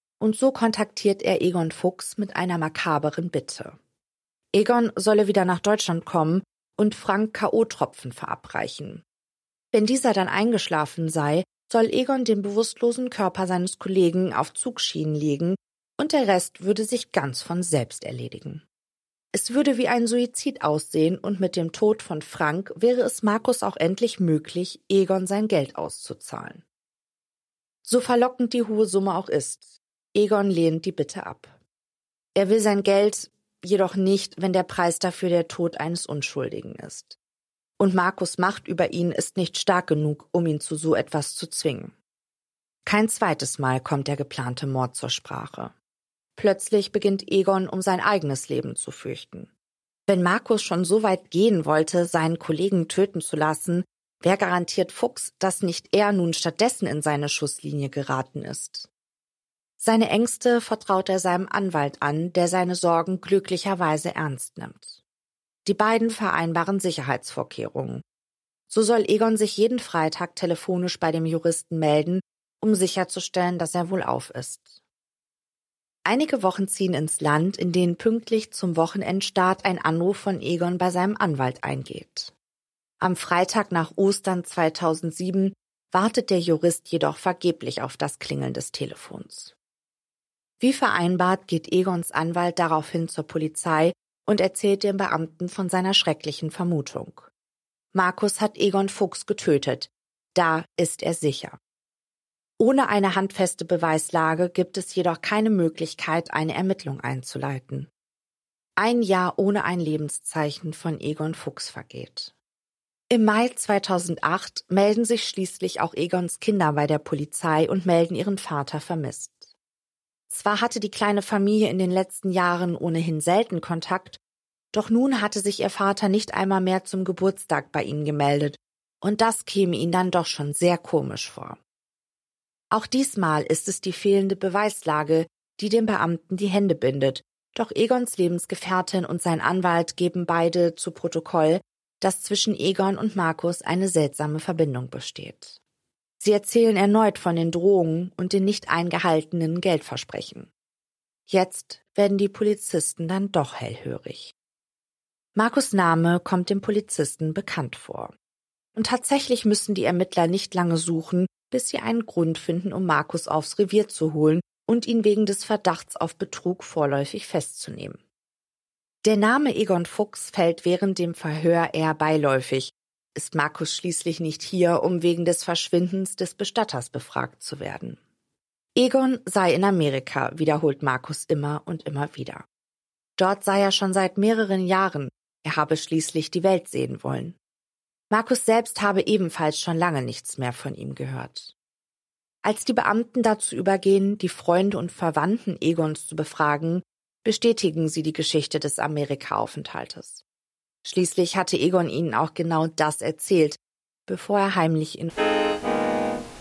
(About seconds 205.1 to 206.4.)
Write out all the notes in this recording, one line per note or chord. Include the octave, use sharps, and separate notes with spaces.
G#3 C4 D#4 F4 G#4 A4
A#2 D#3 G#3 A#3 B3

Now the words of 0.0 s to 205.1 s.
und so kontaktiert er Egon Fuchs mit einer makaberen Bitte. Egon solle wieder nach Deutschland kommen und Frank K.O.-Tropfen verabreichen. Wenn dieser dann eingeschlafen sei, soll Egon den bewusstlosen Körper seines Kollegen auf Zugschienen legen und der Rest würde sich ganz von selbst erledigen. Es würde wie ein Suizid aussehen und mit dem Tod von Frank wäre es Markus auch endlich möglich, Egon sein Geld auszuzahlen. So verlockend die hohe Summe auch ist, Egon lehnt die Bitte ab. Er will sein Geld jedoch nicht, wenn der Preis dafür der Tod eines Unschuldigen ist und Markus Macht über ihn ist nicht stark genug, um ihn zu so etwas zu zwingen. Kein zweites Mal kommt der geplante Mord zur Sprache. Plötzlich beginnt Egon um sein eigenes Leben zu fürchten. Wenn Markus schon so weit gehen wollte, seinen Kollegen töten zu lassen, wer garantiert Fuchs, dass nicht er nun stattdessen in seine Schusslinie geraten ist? Seine Ängste vertraut er seinem Anwalt an, der seine Sorgen glücklicherweise ernst nimmt. Die beiden vereinbaren Sicherheitsvorkehrungen. So soll Egon sich jeden Freitag telefonisch bei dem Juristen melden, um sicherzustellen, dass er wohlauf ist. Einige Wochen ziehen ins Land, in denen pünktlich zum Wochenendstart ein Anruf von Egon bei seinem Anwalt eingeht. Am Freitag nach Ostern 2007 wartet der Jurist jedoch vergeblich auf das Klingeln des Telefons. Wie vereinbart geht Egons Anwalt daraufhin zur Polizei und erzählt dem Beamten von seiner schrecklichen Vermutung. Markus hat Egon Fuchs getötet. Da ist er sicher. Ohne eine handfeste Beweislage gibt es jedoch keine Möglichkeit, eine Ermittlung einzuleiten. Ein Jahr ohne ein Lebenszeichen von Egon Fuchs vergeht. Im Mai 2008 melden sich schließlich auch Egons Kinder bei der Polizei und melden ihren Vater vermisst. Zwar hatte die kleine Familie in den letzten Jahren ohnehin selten Kontakt, doch nun hatte sich ihr Vater nicht einmal mehr zum Geburtstag bei ihnen gemeldet, und das käme ihnen dann doch schon sehr komisch vor. Auch diesmal ist es die fehlende Beweislage, die dem Beamten die Hände bindet, doch Egons Lebensgefährtin und sein Anwalt geben beide zu Protokoll, dass zwischen Egon und Markus eine seltsame Verbindung besteht. Sie erzählen erneut von den Drohungen und den nicht eingehaltenen Geldversprechen. Jetzt werden die Polizisten dann doch hellhörig. Markus Name kommt dem Polizisten bekannt vor. Und tatsächlich müssen die Ermittler nicht lange suchen, bis sie einen Grund finden, um Markus aufs Revier zu holen und ihn wegen des Verdachts auf Betrug vorläufig festzunehmen. Der Name Egon Fuchs fällt während dem Verhör eher beiläufig, ist Markus schließlich nicht hier, um wegen des Verschwindens des Bestatters befragt zu werden. Egon sei in Amerika, wiederholt Markus immer und immer wieder. Dort sei er schon seit mehreren Jahren, er habe schließlich die Welt sehen wollen. Markus selbst habe ebenfalls schon lange nichts mehr von ihm gehört. Als die Beamten dazu übergehen, die Freunde und Verwandten Egons zu befragen, bestätigen sie die Geschichte des Amerika-Aufenthaltes. Schließlich hatte Egon ihnen auch genau das erzählt, bevor er heimlich in